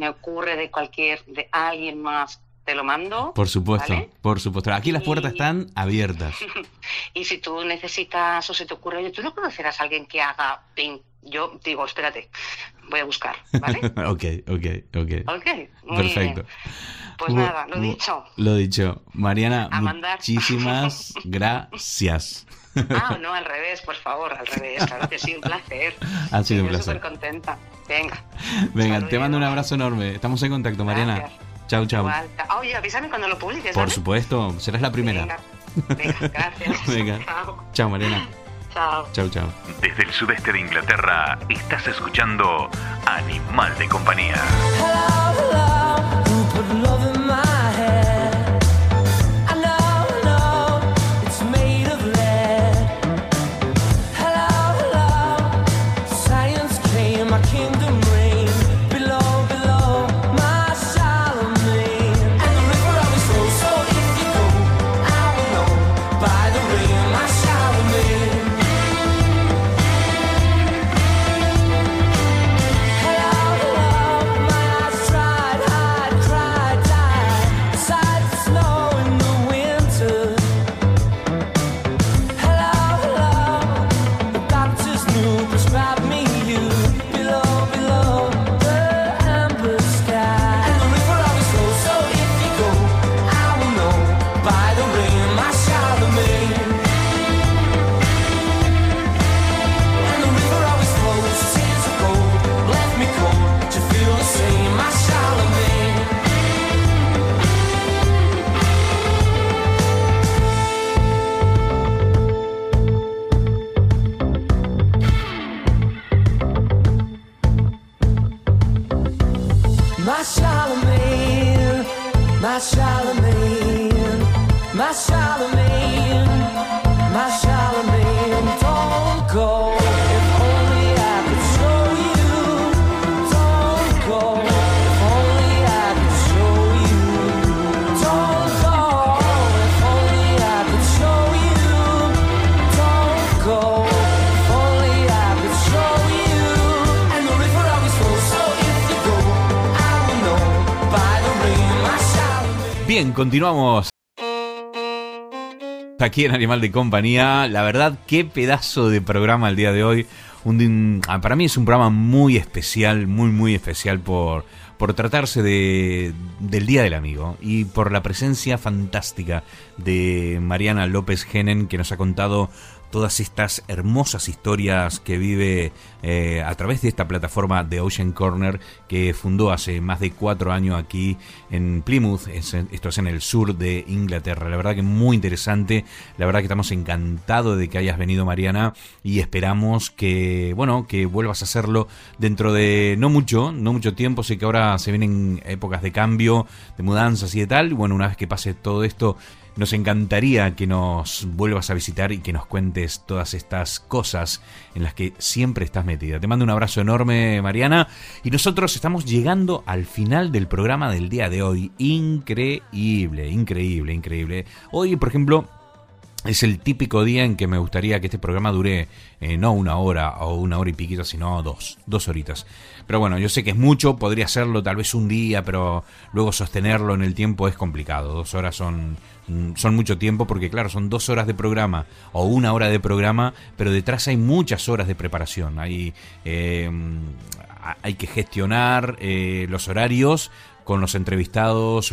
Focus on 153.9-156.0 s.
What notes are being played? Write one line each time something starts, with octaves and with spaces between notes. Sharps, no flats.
A#3
A#3
C4
C#4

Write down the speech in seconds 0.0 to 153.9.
me ocurre de cualquier, de alguien más, te lo mando. Por supuesto, ¿vale? por supuesto. Aquí las puertas Y- están abiertas. Y si tú necesitas o se te ocurre, oye, tú no conocerás a alguien que haga ping. Yo digo, espérate, voy a buscar, ¿vale? ok, ok, ok. Ok, muy Perfecto. bien. Pues nada, lo dicho. Lo dicho. Mariana, A muchísimas gracias. Ah, no, al revés, por favor, al revez. Claro que sí, un placer. Ha sido un Estoy placer. súper contenta. Venga. Venga, Saludos. te mando un abrazo enorme. Estamos en contacto, Mariana. Gracias. Chau, chau. Igual. Ah, Oye, avísame cuando lo publiques, Por ¿vale? supuesto, serás la primera. Venga, Venga, gracias. Venga. Chao. Mariana. Chao. Chau, chau. Desde el sudeste de Inglaterra, estás escuchando Animal de Compañía. Hello, hello, continuamos